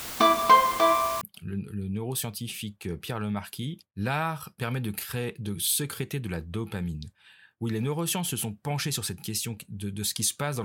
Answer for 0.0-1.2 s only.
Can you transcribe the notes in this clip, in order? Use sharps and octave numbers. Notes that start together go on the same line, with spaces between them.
E4 D6
C5 C6
E4 D6